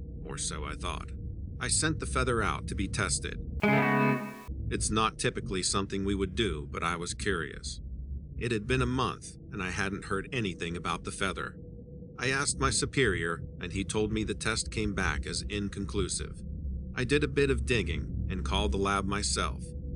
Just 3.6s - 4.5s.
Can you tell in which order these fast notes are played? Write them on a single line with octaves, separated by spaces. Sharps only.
G#3 C#3 A3 B3 F#4